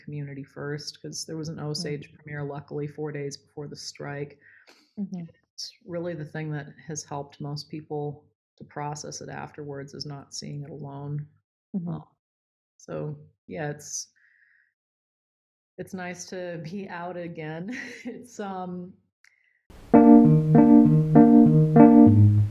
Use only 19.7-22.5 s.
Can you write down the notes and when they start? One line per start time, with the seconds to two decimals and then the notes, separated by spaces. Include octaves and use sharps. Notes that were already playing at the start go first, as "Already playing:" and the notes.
19.94 A#3 D4
20.24 D#3
20.55 A#3 D4
20.85 D#3
21.15 A#3 D4
21.46 D#3
21.76 A#3 D4
22.06 G#2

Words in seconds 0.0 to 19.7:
community first because there was an Osage mm-hmm. premiere, luckily, four days before the strike. Mm-hmm. It's really the thing that has helped most people to process it afterwards is not seeing it alone. Mm-hmm. Um, so yeah, it's it's nice to be out again. it's um,